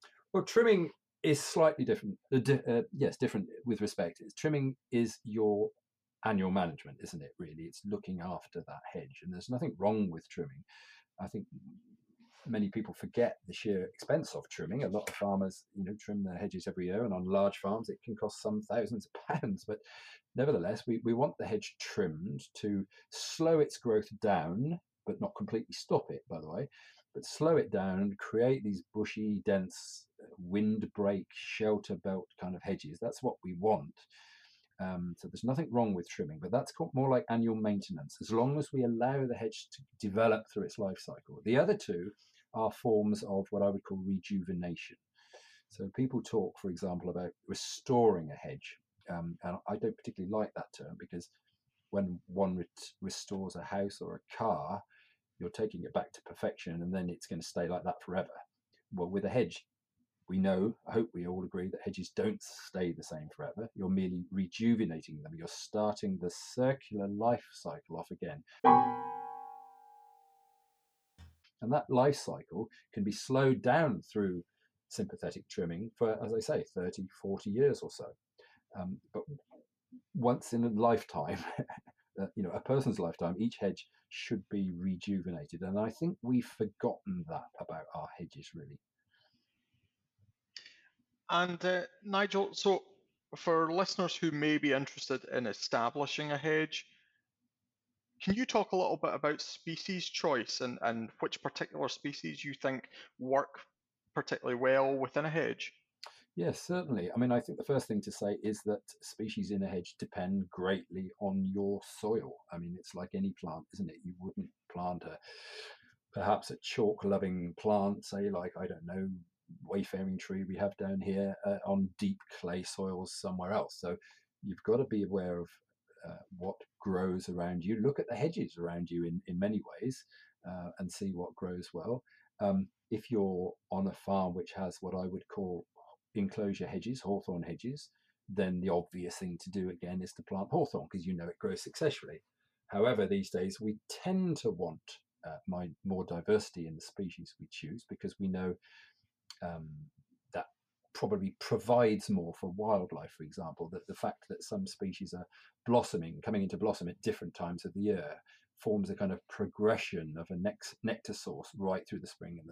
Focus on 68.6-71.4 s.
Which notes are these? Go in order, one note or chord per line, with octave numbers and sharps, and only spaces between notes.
A#4 G5 G#5 B5 C#6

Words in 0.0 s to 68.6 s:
Well, trimming is slightly different. Uh, uh, yes, different with respect. Trimming is your annual management, isn't it? Really, it's looking after that hedge, and there's nothing wrong with trimming. I think many people forget the sheer expense of trimming. A lot of farmers, you know, trim their hedges every year, and on large farms, it can cost some thousands of pounds. But nevertheless, we, we want the hedge trimmed to slow its growth down, but not completely stop it, by the way, but slow it down and create these bushy, dense, windbreak, shelter belt kind of hedges. That's what we want. Um, so there's nothing wrong with trimming, but that's more like annual maintenance, as long as we allow the hedge to develop through its life cycle. The other two are forms of what I would call rejuvenation. So people talk, for example, about restoring a hedge, um, and I don't particularly like that term because when one re- restores a house or a car, you're taking it back to perfection, and then it's going to stay like that forever. Well, with a hedge, we know, I hope we all agree, that hedges don't stay the same forever. You're merely rejuvenating them. You're starting the circular life cycle off again.